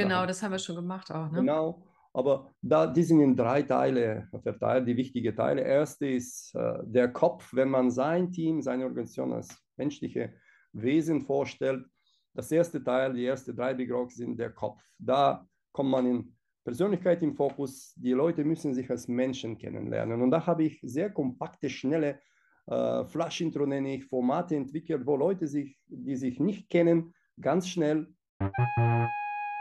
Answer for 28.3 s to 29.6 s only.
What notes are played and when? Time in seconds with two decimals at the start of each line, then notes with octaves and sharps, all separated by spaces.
28.41 G2
28.54 G5
28.58 B2 G#5
28.77 A#2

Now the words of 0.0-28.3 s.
Genau, das haben wir schon gemacht auch. Ne? Genau. Aber da, die sind in drei Teile verteilt, die wichtigen Teile. Erste ist äh, der Kopf, wenn man sein Team, seine Organisation als menschliche Wesen vorstellt. Das erste Teil, die ersten drei Big Rocks sind der Kopf. Da kommt man in Persönlichkeit im Fokus. Die Leute müssen sich als Menschen kennenlernen. Und da habe ich sehr kompakte, schnelle äh, Flash-Intro, nenne ich, Formate entwickelt, wo Leute, sich, die sich nicht kennen, ganz schnell